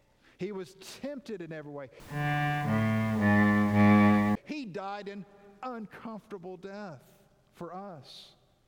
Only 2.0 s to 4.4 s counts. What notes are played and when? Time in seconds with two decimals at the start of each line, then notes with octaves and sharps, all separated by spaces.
2.11 D3
2.66 A2
3.18 G#2
3.72 G#2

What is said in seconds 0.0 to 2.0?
He was tempted in every way.